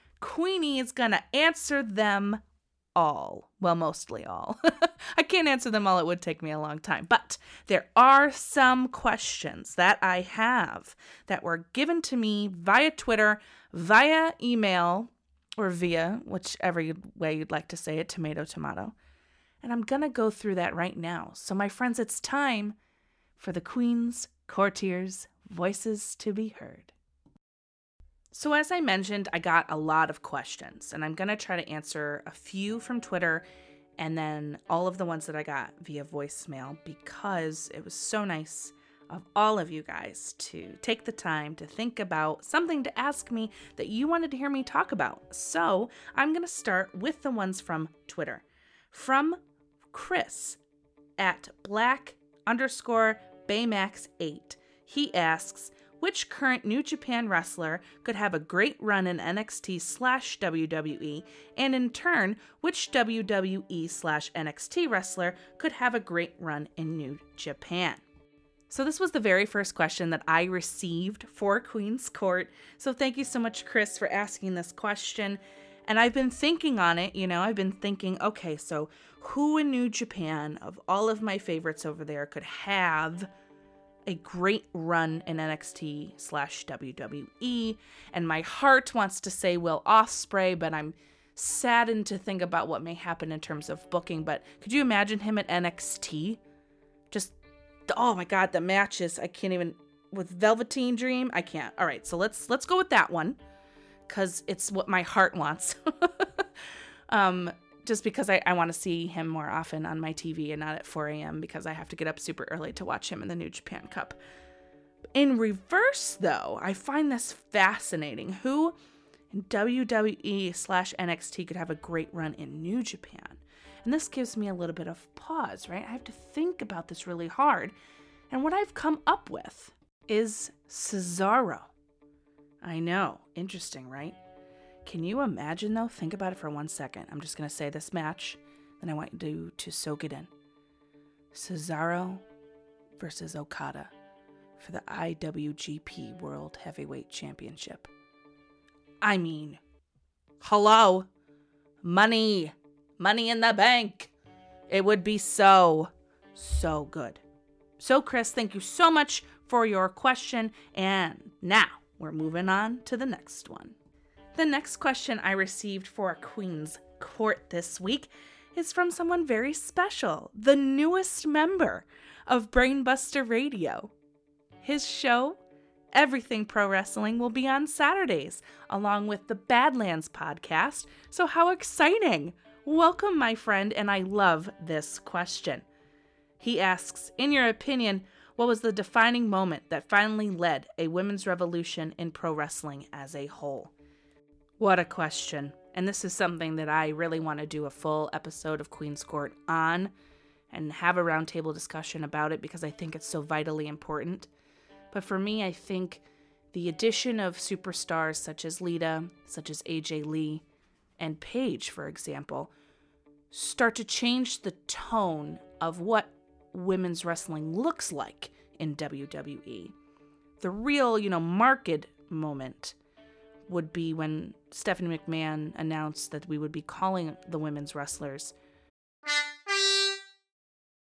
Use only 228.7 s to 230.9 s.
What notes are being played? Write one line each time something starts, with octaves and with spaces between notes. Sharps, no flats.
D4
G4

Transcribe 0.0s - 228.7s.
Queenie is going to answer them all. Well, mostly all. I can't answer them all, it would take me a long time. But there are some questions that I have that were given to me via Twitter, via email, or via whichever way you'd like to say it tomato, tomato. And I'm going to go through that right now. So, my friends, it's time for the Queen's Courtiers' voices to be heard. So, as I mentioned, I got a lot of questions, and I'm going to try to answer a few from Twitter and then all of the ones that I got via voicemail because it was so nice of all of you guys to take the time to think about something to ask me that you wanted to hear me talk about. So, I'm going to start with the ones from Twitter. From Chris at black underscore Baymax8. He asks, which current New Japan wrestler could have a great run in NXT slash WWE, and in turn, which WWE slash NXT wrestler could have a great run in New Japan? So, this was the very first question that I received for Queen's Court. So, thank you so much, Chris, for asking this question. And I've been thinking on it, you know, I've been thinking, okay, so who in New Japan, of all of my favorites over there, could have a great run in NXT slash WWE? And my heart wants to say Will Ospreay, but I'm saddened to think about what may happen in terms of booking. But could you imagine him at NXT? Just, oh my God, the matches, I can't even, with Velveteen Dream, I can't. All right, so let's let's go with that one because it's what my heart wants. um, just because I, I want to see him more often on my TV and not at 4 a.m. because I have to get up super early to watch him in the New Japan Cup. In reverse, though, I find this fascinating. Who in WWE slash NXT could have a great run in New Japan? And this gives me a little bit of pause, right? I have to think about this really hard. And what I've come up with is Cesaro. I know, interesting, right? Can you imagine though? Think about it for one second. I'm just going to say this match, then I want you to soak it in. Cesaro versus Okada for the IWGP World Heavyweight Championship. I mean, hello? Money. Money in the bank. It would be so, so good. So, Chris, thank you so much for your question. And now we're moving on to the next one. The next question I received for Queen's Court this week is from someone very special, the newest member of Brainbuster Radio. His show, Everything Pro Wrestling, will be on Saturdays, along with the Badlands podcast. So, how exciting! Welcome, my friend, and I love this question. He asks, In your opinion, what was the defining moment that finally led a women's revolution in pro wrestling as a whole? What a question. And this is something that I really want to do a full episode of Queen's Court on and have a roundtable discussion about it because I think it's so vitally important. But for me, I think the addition of superstars such as Lita, such as AJ Lee, and Paige, for example, start to change the tone of what women's wrestling looks like in WWE. The real, you know, market moment would be when Stephanie McMahon announced that we would be calling the women's wrestlers